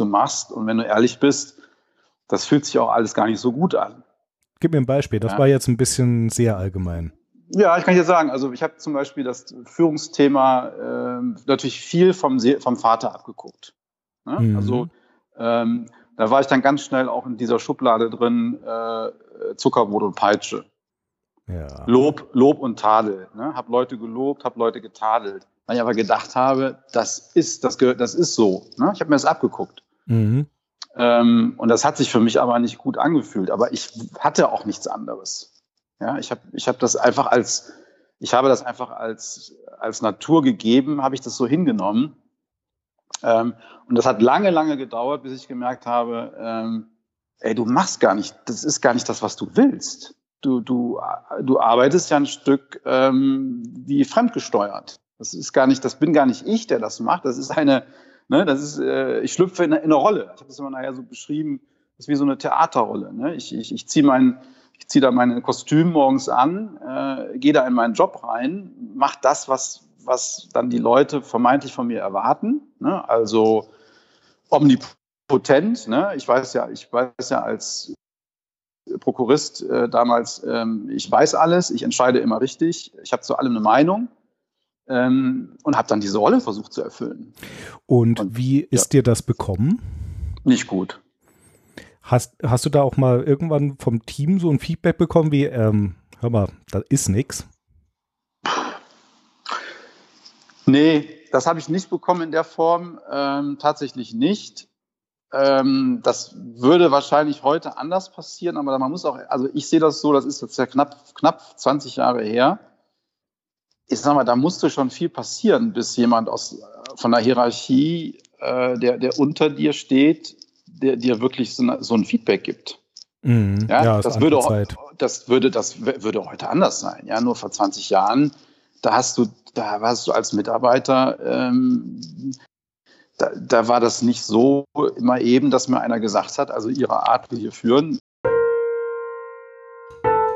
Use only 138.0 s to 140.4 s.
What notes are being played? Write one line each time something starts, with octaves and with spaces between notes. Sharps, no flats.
A#4 C5
A4 B4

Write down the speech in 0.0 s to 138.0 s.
machst. Und wenn du ehrlich bist, das fühlt sich auch alles gar nicht so gut an. Gib mir ein Beispiel. Das ja. war jetzt ein bisschen sehr allgemein. Ja, ich kann dir sagen, also ich habe zum Beispiel das Führungsthema äh, natürlich viel vom, vom Vater abgeguckt. Ne? Mhm. Also ähm, da war ich dann ganz schnell auch in dieser Schublade drin, äh, Zuckerbrot und Peitsche. Ja. Lob, Lob und Tadel. Ne? Hab Leute gelobt, hab Leute getadelt. Weil ich aber gedacht habe, das ist, das, das ist so. Ne? Ich habe mir das abgeguckt. Mhm. Ähm, und das hat sich für mich aber nicht gut angefühlt. Aber ich hatte auch nichts anderes. Ja, ich habe ich hab das einfach als, ich habe das einfach als, als Natur gegeben, habe ich das so hingenommen. Ähm, und das hat lange, lange gedauert, bis ich gemerkt habe, ähm, ey, du machst gar nicht, das ist gar nicht das, was du willst. Du, du, du arbeitest ja ein Stück ähm, wie fremdgesteuert. Das ist gar nicht, das bin gar nicht ich, der das macht. Das ist eine, ne, das ist, äh, ich schlüpfe in, in eine Rolle. Ich habe das immer nachher so beschrieben, das ist wie so eine Theaterrolle. Ne? Ich, ich, ich ziehe meinen ich ziehe da mein Kostüm morgens an, äh, gehe da in meinen Job rein, mache das, was, was dann die Leute vermeintlich von mir erwarten. Ne? Also omnipotent. Ne? Ich weiß ja, ich weiß ja als Prokurist äh, damals, ähm, ich weiß alles, ich entscheide immer richtig, ich habe zu allem eine Meinung. Ähm, und habe dann diese Rolle versucht zu erfüllen. Und, und wie ist ja. dir das bekommen? Nicht gut. Hast, hast du da auch mal irgendwann vom Team so ein Feedback bekommen wie, ähm, hör mal, da ist nichts? Nee, das habe ich nicht bekommen in der Form, ähm, tatsächlich nicht. Ähm, das würde wahrscheinlich heute anders passieren, aber man muss auch, also ich sehe das so, das ist jetzt ja knapp, knapp 20 Jahre her. Ich sag mal, da musste schon viel passieren, bis jemand aus, von der Hierarchie, äh, der, der unter dir steht, der dir wirklich so, so ein Feedback gibt. Mhm. Ja, ja, das, würde, das würde, das würde heute anders sein. Ja, nur vor 20 Jahren, da hast du, da warst du als Mitarbeiter, ähm, da, da war das nicht so immer eben, dass mir einer gesagt hat, also ihre Art, wie wir führen,